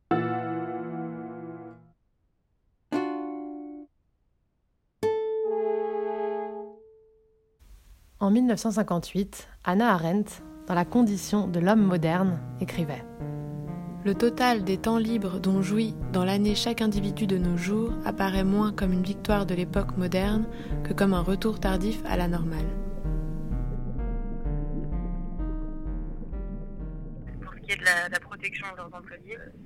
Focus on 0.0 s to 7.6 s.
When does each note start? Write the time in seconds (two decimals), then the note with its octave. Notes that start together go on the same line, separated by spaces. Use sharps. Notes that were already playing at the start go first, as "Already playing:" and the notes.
0.11 A#2 E3 F#5 E6 A6
2.92 D4 F4 F#4
5.03 A4
5.45 A3 G#4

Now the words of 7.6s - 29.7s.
En 1958, Anna Arendt, dans La condition de l'homme moderne, écrivait le total des temps libres dont jouit dans l'année chaque individu de nos jours apparaît moins comme une victoire de l'époque moderne que comme un retour tardif à la normale. Pour ce qui est de la, protection de leurs employés,